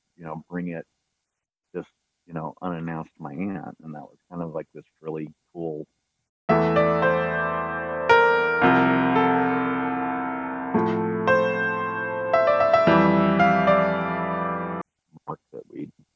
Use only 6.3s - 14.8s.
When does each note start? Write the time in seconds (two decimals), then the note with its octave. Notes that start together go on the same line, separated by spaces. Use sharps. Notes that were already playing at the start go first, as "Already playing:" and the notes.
6.49 E2 E3 A3 E5
6.76 D5
7.02 C5
8.09 A#4
8.62 C2 C3 F3
9.15 A4
10.74 A2 F3 A3
11.27 C5
12.33 E5
12.47 D5
12.60 E5
12.73 E5
12.87 F2 E3 G3
13.39 F5
13.67 D5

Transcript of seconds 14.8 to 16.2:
mark that we